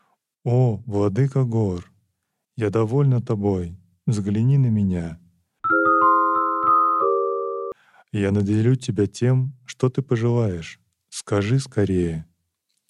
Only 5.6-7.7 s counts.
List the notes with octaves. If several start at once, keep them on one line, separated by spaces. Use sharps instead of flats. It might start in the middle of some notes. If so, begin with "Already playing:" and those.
E6
E4 G#4 C5 F6
D#6
C6
E6
E6
D#6
G4 A#4 C#5 D6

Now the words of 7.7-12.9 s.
Я наделю тебя тем, что ты пожелаешь. Скажи скорее».